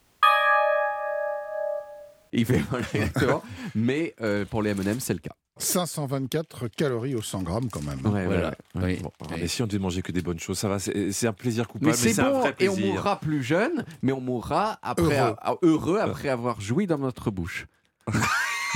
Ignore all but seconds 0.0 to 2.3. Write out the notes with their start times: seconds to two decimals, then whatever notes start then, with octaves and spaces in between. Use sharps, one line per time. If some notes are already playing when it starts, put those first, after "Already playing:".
0.23 D5 D#5 G#5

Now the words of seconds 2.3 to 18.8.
Il fait voilà, exactement. Mais euh, pour les M&M, c'est le cas. 524 calories au 100 grammes quand même. Ouais, Voilà. ouais. Bon, mais si on devait manger que des bonnes choses, ça va, c'est un plaisir coupable, Mais mais, c'est un bon vrai et on mourra plus jeune, mais on mourra après Heureux. a- heureux après avoir joui dans notre bouche.